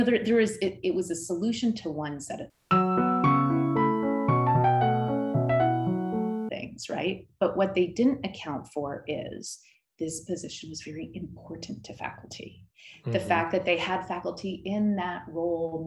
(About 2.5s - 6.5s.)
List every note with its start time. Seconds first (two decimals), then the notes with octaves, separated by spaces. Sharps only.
2.71 F#3 E6
2.97 B3
3.23 C#3 C#6
3.50 E4
3.75 A3 B5
4.03 C#4
4.28 B2 C#6
4.47 A5
4.55 B2
4.64 G5
4.81 A3 F#5
5.08 C#4
5.34 B2 E5
5.49 E5
5.60 E4 F#5
5.86 F#3
6.12 A3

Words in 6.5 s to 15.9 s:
things right? But what they didn't account for is this position was very important to faculty. Mm-hmm. the fact that they had faculty in that role